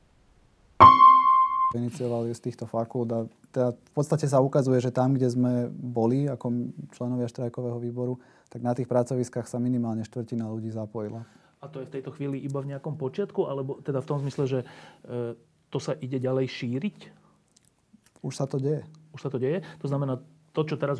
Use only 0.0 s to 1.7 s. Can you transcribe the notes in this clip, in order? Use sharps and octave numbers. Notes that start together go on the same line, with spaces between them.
C6 C#6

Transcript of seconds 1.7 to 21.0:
iniciovali z týchto fakult a teda v podstate sa ukazuje, že tam, kde sme boli ako členovia štrajkového výboru, tak na tých pracoviskách sa minimálne štvrtina ľudí zapojila. A to je v tejto chvíli iba v nejakom počiatku, alebo teda v tom zmysle, že e, to sa ide ďalej šíriť? Už sa to deje. Už sa to deje? To znamená, to, čo teraz